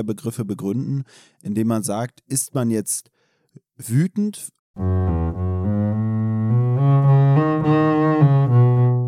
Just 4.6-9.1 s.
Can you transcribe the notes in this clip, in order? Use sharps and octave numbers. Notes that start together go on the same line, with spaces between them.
F#2
E2
F#2
G#2
A2
B2
C#3
C#3
D#3
D#3
C#3
B2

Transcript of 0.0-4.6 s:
Begriffe begründen, indem man sagt, ist man jetzt wütend